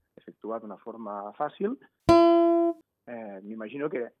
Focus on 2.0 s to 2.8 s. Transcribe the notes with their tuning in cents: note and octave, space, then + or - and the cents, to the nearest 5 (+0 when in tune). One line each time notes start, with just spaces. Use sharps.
E4 +45